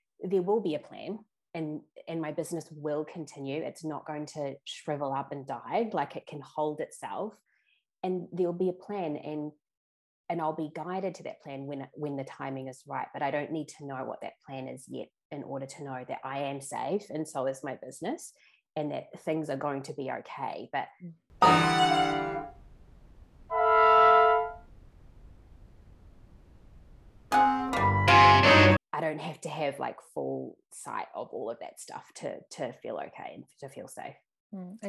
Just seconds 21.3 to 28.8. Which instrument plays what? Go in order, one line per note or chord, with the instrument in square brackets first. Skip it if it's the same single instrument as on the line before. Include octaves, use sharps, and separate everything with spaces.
[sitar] D3 E3 G3 [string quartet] F#5 [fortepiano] A#5 D#6
[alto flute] F5
[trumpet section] A4 E5 F5 B5
[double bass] C4 [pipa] G#4 F#5
[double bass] G1 [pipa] G3 A#3 [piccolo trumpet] B5
[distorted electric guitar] C3 [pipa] F4 [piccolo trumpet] G#5
[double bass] G2 D#4 [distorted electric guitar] F#3 D4 [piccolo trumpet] C#5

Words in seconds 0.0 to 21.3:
there will be a plan and and my business will continue. It's not going to shrivel up and die like it can hold itself and there'll be a plan and and I'll be guided to that plan when when the timing is right but I don't need to know what that plan is yet in order to know that I am safe and so is my business and that things are going to be okay but mm.